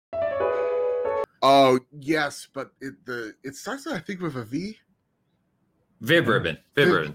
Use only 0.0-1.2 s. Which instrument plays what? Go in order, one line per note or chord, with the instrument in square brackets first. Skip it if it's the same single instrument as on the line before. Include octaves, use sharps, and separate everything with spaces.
[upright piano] E5
D5
C#5
G#4 B4
A4 C#5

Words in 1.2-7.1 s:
Oh yes, but it the it starts I think with a V. Vib-Ribbon. Viv Ribbon.